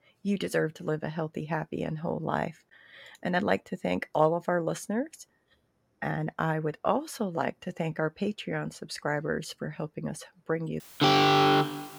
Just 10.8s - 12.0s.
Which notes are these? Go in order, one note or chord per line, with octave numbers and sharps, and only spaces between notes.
D3 G4